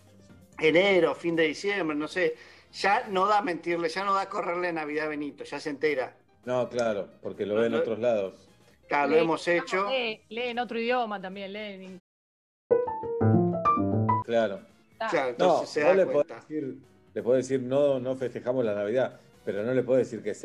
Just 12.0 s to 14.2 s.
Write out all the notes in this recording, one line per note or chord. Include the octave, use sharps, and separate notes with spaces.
B4
A5
A#4
A2
F3
E5
D6
G2
A2
B5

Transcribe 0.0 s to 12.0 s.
Enero, fin de diciembre, no sé ya no da mentirle, ya no da correrle Navidad a Benito, ya se entera. No, claro, porque lo ve en otros lados. Claro, lo hemos hecho. Lee, en otro idioma también, lee.